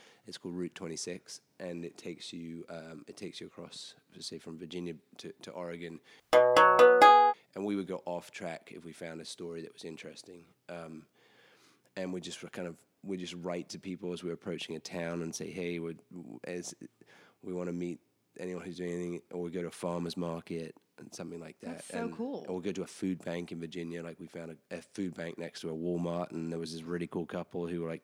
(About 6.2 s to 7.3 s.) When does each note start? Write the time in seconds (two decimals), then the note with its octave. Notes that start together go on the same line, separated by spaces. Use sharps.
6.33 B2
6.57 F#3
6.79 B3
7.02 G#4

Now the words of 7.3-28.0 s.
and we would go off track if we found a story that was interesting. Um, and we just were kind of we just write to people as we're approaching a town and say, hey, we're, as we want to meet anyone who's doing anything, or we go to a farmer's market and something like that. That's so and, cool. Or we go to a food bank in Virginia, like we found a, a food bank next to a Walmart, and there was this really cool couple who were like